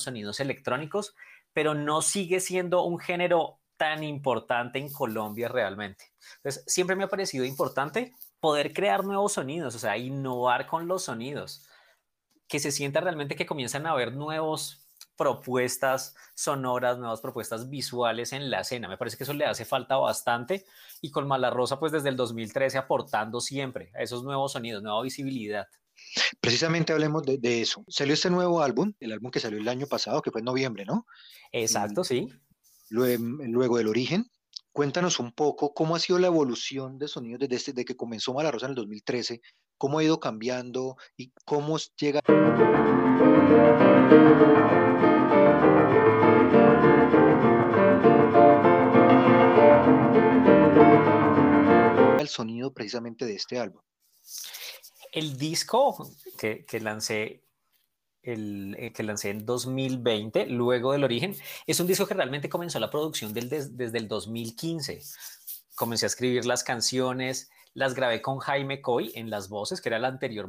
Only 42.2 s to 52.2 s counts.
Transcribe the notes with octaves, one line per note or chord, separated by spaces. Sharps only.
D#3 G3
A#2
F3 A3 D#4
D2
C3 F3
C3
D#3 A3 C4 D#4
G2
D#3 A#3 D4
C2
A#2 G3 C4 D#4
C3
D#3 A#3 D#4
D2
D3 A3 D#4
A#1
A2 F3 C4
C3
F3 A3 D#4
C3
G3 D4 A4
D#2
D#3 G3 C4 G4
A#1
A2 A3
A2
F3 A#3 D#4 A4
F2
D3 G3 A#3
D#2
D3 F3 A#3
F2
D#3 A3 C4 G4
C2
A#2 F3
A1
A2 G3
F2
D3 F3 A#3 F4
A2
F3 A3 D4 F4
A2
F3 C4 F4 A4
C2
A#2 F3 C4 D#4
C2
A#2 F3 C4
C2
A#2 A3 D4
F1
F2 C3 D#3
A#2
F3 A3
F2
D#3 G3
G2
D#3 A#3 F4 A4
A2
A3 D#4 A4
G1
F2 D3 A3
G2
F3 A#3
A2
A3 C4 G4 A#4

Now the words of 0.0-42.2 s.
sonidos electrónicos, pero no sigue siendo un género tan importante en Colombia realmente. Entonces, siempre me ha parecido importante poder crear nuevos sonidos, o sea, innovar con los sonidos, que se sienta realmente que comienzan a haber nuevos propuestas sonoras, nuevas propuestas visuales en la escena. Me parece que eso le hace falta bastante y con Mala Rosa pues desde el 2013 aportando siempre a esos nuevos sonidos, nueva visibilidad. Precisamente hablemos de, eso. Salió este nuevo álbum, el álbum que salió el año pasado, que fue en noviembre, ¿no? Exacto, sí. Luego, del origen. Cuéntanos un poco cómo ha sido la evolución de sonidos desde, este, que comenzó Mala Rosa en el 2013, cómo ha ido cambiando y cómo llega